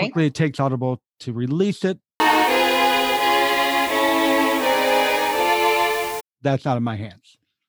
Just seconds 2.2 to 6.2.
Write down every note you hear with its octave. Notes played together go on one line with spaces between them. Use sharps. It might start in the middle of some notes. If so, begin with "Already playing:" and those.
Already playing: A#3 D#4 F#4 A4
C4 F4 G#4 B4
C#4 F4 G#4
C#4 E4 A4 C#5
C4 D#4 G#4 B4 D5
F4 A4 D5